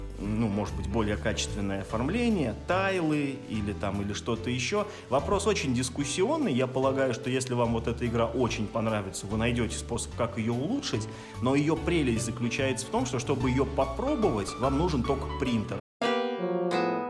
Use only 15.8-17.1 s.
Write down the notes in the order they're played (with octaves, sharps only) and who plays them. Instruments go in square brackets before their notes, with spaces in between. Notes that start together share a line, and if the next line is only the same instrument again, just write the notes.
[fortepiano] A#3 [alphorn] B3 [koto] G4 B4 F5
[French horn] F3 [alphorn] F#3
[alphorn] A2 [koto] G#3 B3 E5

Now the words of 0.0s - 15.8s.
ну, может быть, более качественное оформление, тайлы или там, или что-то еще. Вопрос очень дискуссионный. Я полагаю, что если вам вот эта игра очень понравится, вы найдете способ, как ее улучшить, но ее прелесть заключается в том, что чтобы ее попробовать, вам нужен только принтер.